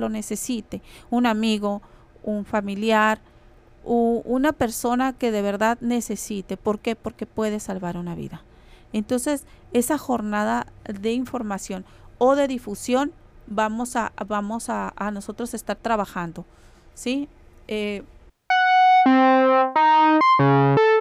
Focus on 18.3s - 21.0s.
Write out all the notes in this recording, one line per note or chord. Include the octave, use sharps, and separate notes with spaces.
F#5
C4
D#4
C6
C#3
A4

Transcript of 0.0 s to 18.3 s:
lo necesite, un amigo, un familiar, o una persona que de verdad necesite. ¿Por qué? Porque puede salvar una vida. Entonces, esa jornada de información o de difusión vamos a, vamos a, a nosotros estar trabajando. ¿sí? Eh,